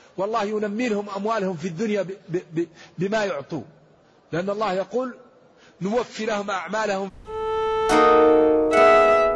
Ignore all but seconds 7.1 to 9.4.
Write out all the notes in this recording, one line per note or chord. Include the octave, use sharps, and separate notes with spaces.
A4
A#3 D#4 F#4
B3 G#4 E5 F#5